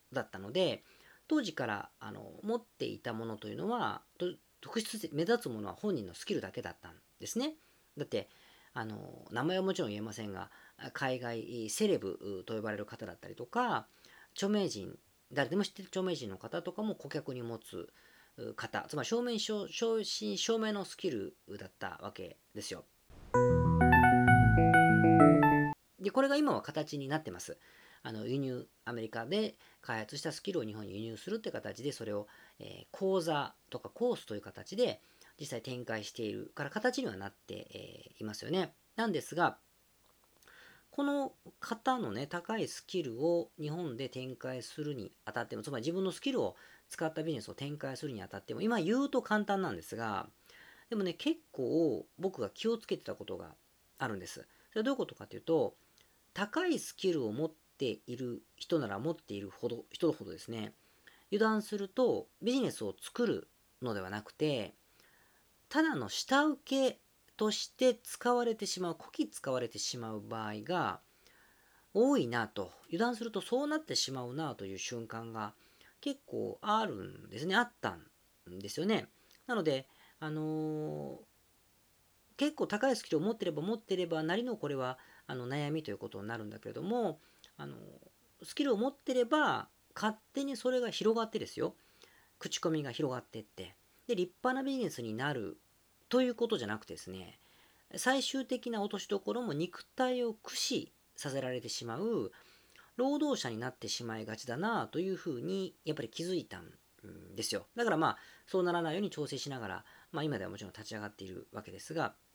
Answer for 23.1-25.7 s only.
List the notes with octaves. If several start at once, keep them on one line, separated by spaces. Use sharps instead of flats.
B2 B4
E2
E2
B2 F#5
B2 A5
F#5
B2
A1 F#5
A2
E3
E3 F#5
A2
E3
D3 E5
D3
A5
D3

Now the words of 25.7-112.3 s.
で、これが今は形になってます。あの輸入、アメリカで開発したスキルを日本に輸入するって形で、それを、えー、講座とかコースという形で実際展開しているから形にはなって、えー、いますよね。なんですが、この方のね、高いスキルを日本で展開するにあたっても、つまり自分のスキルを使ったビジネスを展開するにあたっても、今言うと簡単なんですが、でもね、結構僕が気をつけてたことがあるんです。それはどういうことかというと、高いスキルを持っている人なら持っているほど、人ほどですね、油断するとビジネスを作るのではなくて、ただの下請けとして使われてしまう、こき使われてしまう場合が多いなと、油断するとそうなってしまうなという瞬間が結構あるんですね、あったんですよね。なので、あのー、結構高いスキルを持ってれば持ってればなりのこれはあの悩みということになるんだけれども、あのスキルを持ってれば勝手にそれが広がってですよ。口コミが広がってって。で立派なビジネスになるということじゃなくてですね最終的な落としどころも肉体を駆使させられてしまう労働者になってしまいがちだなというふうにやっぱり気づいたんですよだからまあそうならないように調整しながら、まあ、今ではもちろん立ち上がっているわけですが